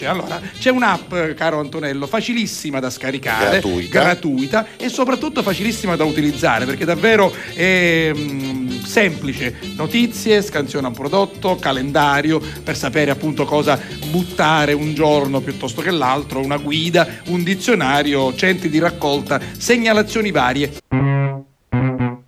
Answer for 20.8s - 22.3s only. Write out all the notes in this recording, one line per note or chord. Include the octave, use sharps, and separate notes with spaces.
C3
C#3
B2
C3
B2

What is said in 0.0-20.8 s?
Allora, c'è un'app, caro Antonello, facilissima da scaricare, Gratuita. gratuita e soprattutto facilissima da utilizzare perché davvero è mm, semplice. Notizie, scansiona un prodotto, calendario per sapere appunto cosa buttare un giorno piuttosto che l'altro, una guida, un dizionario, centri di raccolta, segnalazioni varie